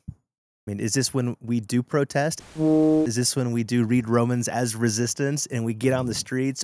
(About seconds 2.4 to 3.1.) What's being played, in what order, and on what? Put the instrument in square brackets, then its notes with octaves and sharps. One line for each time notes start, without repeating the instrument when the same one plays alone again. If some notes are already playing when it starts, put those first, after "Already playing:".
[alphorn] D#3